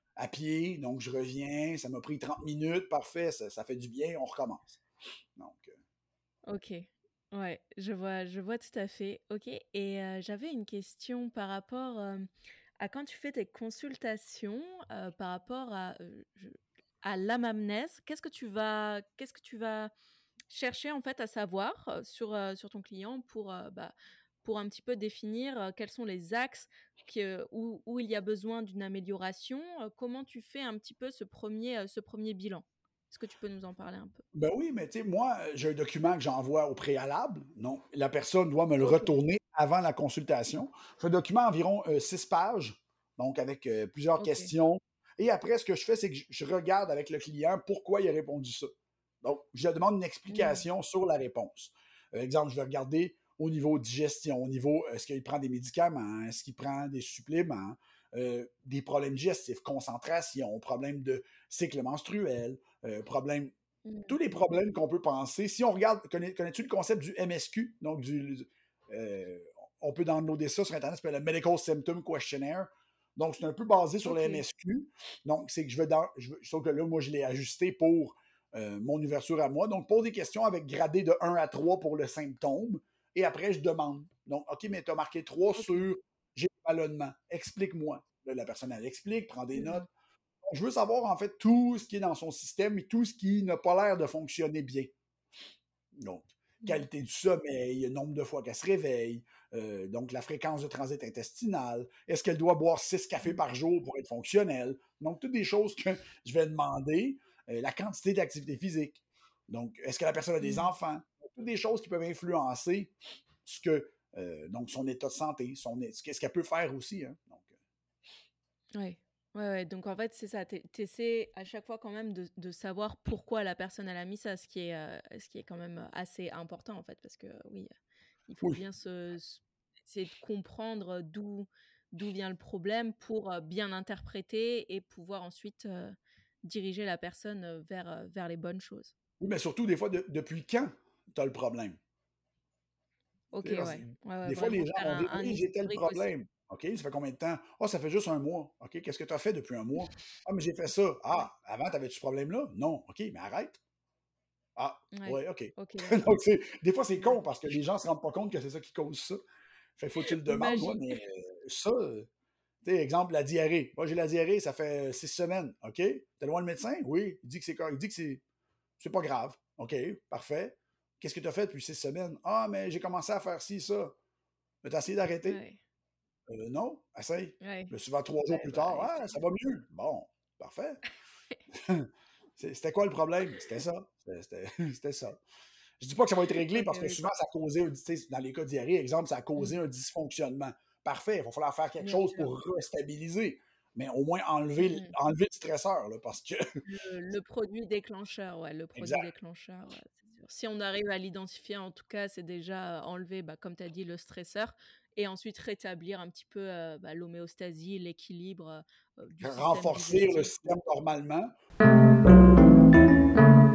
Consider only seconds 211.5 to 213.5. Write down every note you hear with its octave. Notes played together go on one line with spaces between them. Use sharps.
C3 G#3 A3
B1 F#3 F4
E3 A3 C4 D#4
D#2 E4 A6
C#4
C#3 A3 A#3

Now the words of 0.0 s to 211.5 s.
à pied, donc je reviens, ça m'a pris 30 minutes, parfait, ça, fait du bien, on recommence. Donc, euh. Ok, ouais, je vois, je vois tout à fait. Ok, et euh, j'avais une question par rapport euh, à quand tu fais tes consultations, par rapport à, à l'amamnèse, qu'est-ce que tu vas, qu'est-ce que tu vas chercher en fait à savoir sur, sur ton client pour bah, pour un petit peu définir euh, quels sont les axes où, où, il y a besoin d'une amélioration. Euh, comment tu fais un petit peu ce premier, euh, ce premier bilan? Est-ce que tu peux nous en parler un peu? Ben oui, mais tu sais, moi, j'ai un document que j'envoie au préalable. Non, la personne doit me le retourner avant la consultation. C'est un document environ six pages, donc avec plusieurs questions. Et après, ce que je fais, c'est que je regarde avec le client pourquoi il a répondu ça. Donc, je demande une explication mmh. sur la réponse. exemple, je vais regarder au niveau digestion, au niveau est-ce qu'il prend des médicaments, est-ce qu'il prend des suppléments, euh, des problèmes digestifs, concentration, problèmes de cycle menstruel, euh, problèmes, mm. tous les problèmes qu'on peut penser. Si on regarde, connais, tu le concept du MSQ, donc du, euh, on peut downloader ça sur Internet, s'appelle le Medical Symptom Questionnaire. Donc, c'est un peu basé sur le MSQ. Donc, c'est que je vais dans, je sauf que là, moi, je l'ai ajusté pour mon ouverture à moi. Donc, pose des questions avec gradé de 1 à 3 pour le symptôme. Et après, je demande. Donc, OK, mais tu as marqué 3 sur j'ai ballonnement. Explique-moi. la personne, elle explique, prend des mm-hmm. notes. je veux savoir, en fait, tout ce qui est dans son système et tout ce qui n'a pas l'air de fonctionner bien. Donc, qualité du sommeil, nombre de fois qu'elle se réveille, euh, donc la fréquence de transit intestinal, est-ce qu'elle doit boire six cafés par jour pour être fonctionnelle? Donc, toutes des choses que je vais demander, euh, la quantité d'activité physique. Donc, est-ce que la personne a des enfants? Toutes des choses qui peuvent influencer ce que, euh, donc son état de santé, son, ce qu'elle peut faire aussi. Hein? Donc, oui. Ouais, donc en fait, c'est ça. Tu essaies à chaque fois quand même de, de, savoir pourquoi la personne elle a mis ça, ce qui est, euh, ce qui est quand même assez important en fait, parce que oui, il faut bien se, essayer de comprendre d'où d'où vient le problème pour euh, bien interpréter et pouvoir ensuite euh, diriger la personne vers, vers les bonnes choses. Oui, mais surtout des fois, depuis quand tu as le problème? Ok, ouais. Des fois, les gens ont dit, j'ai tel problème. OK, ça fait combien de temps? Ah, ça fait juste un mois. OK, qu'est-ce que tu as fait depuis un mois? Ah, mais j'ai fait ça. Ah, avant, tu avais-tu ce problème-là? Non. OK, mais arrête. Ah, ouais, OK. Donc, des fois, c'est con parce que les gens ne se rendent pas compte que c'est ça qui cause ça. Fait faut qu'ils le demandent, moi, mais euh, ça, tu sais, exemple, la diarrhée. Moi, j'ai la diarrhée, ça fait six semaines. OK? T'es loin le médecin? Oui. Il dit que c'est Il dit que c'est pas grave. OK, parfait. Qu'est-ce que tu as fait depuis six semaines? Ah, mais j'ai commencé à faire ci, ça. Mais t'as essayé d'arrêter? Euh, non, essaye. Le suivant trois jours plus tard, ah, ça va mieux. Bon, parfait. C'était quoi le problème? C'était ça. C'était ça. Je dis pas que ça va être réglé parce que souvent, ça a causé, dans les cas diarrhée, exemple, ça a causé mmh. un dysfonctionnement. Parfait, il va falloir faire quelque chose pour restabiliser mais au moins enlever, mmh. enlever le stresseur, là, parce que... Le, produit déclencheur, ouais, le produit déclencheur. Si on arrive à l'identifier, en tout cas, c'est déjà enlever, bah, comme tu as dit, le stresseur, et ensuite rétablir un petit peu euh, bah, l'homéostasie, l'équilibre euh, du Renforcer le système normalement,